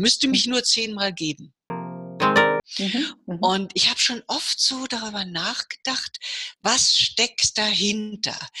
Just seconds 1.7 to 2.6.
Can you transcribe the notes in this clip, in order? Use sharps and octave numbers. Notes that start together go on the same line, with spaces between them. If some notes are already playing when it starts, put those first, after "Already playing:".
Already playing: C3 F3 A#3
D#3 G#3 C4
A#4 D5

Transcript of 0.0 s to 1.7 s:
Müsste mich nur zehnmal geben.